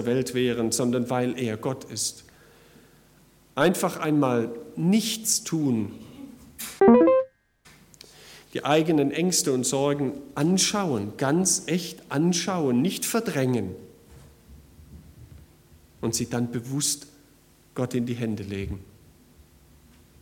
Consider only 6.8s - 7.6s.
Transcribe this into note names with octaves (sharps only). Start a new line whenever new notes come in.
G4
A#3
B4
E4
C5